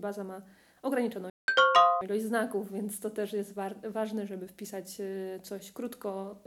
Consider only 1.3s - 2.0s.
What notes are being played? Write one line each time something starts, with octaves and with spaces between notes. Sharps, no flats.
G6
C5 C#6 F6
F5 C6 D#6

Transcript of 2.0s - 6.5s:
ilość znaków, więc to też jest war- ważne, żeby wpisać e, coś krótko,